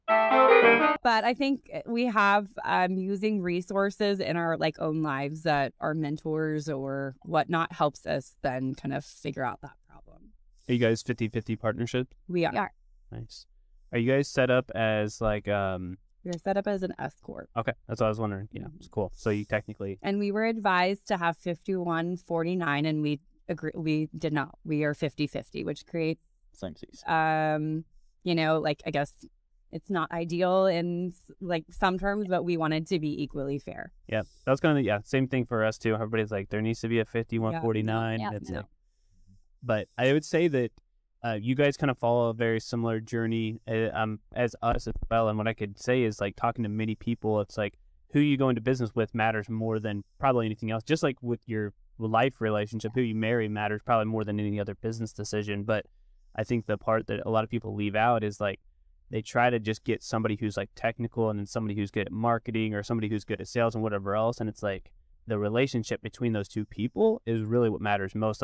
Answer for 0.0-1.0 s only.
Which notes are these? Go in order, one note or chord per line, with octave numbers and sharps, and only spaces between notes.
A3 G4 E5
A3 C4
C4 G4 G#4 A#4 B4
D3 D#3 G3 A#3
D4 D#4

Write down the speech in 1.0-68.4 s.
But I think we have um, using resources in our like own lives that our mentors or whatnot helps us then kind of figure out that problem. Are you guys 50-50 partnership? We are. We are. Nice. Are you guys set up as like um We're set up as an S corp, okay, that's what I was wondering. Yeah, it's cool. So you technically and we were advised to have fifty one forty nine, and we agree. We did not. We are 50-50, which creates Same season. um, you know, like I guess it's not ideal in like some terms, but we wanted to be equally fair. Yeah, that was kind of yeah, same thing for us too. Everybody's like, there needs to be a fifty-one Yeah. forty-nine. Yeah. It's Yeah. like, but I would say that uh, you guys kind of follow a very similar journey uh, um, as us as well. And what I could say is like talking to many people, it's like who you go into business with matters more than probably anything else. Just like with your life relationship, who you marry matters probably more than any other business decision. But I think the part that a lot of people leave out is like they try to just get somebody who's like technical and then somebody who's good at marketing or somebody who's good at sales and whatever else. And it's like the relationship between those two people is really what matters most.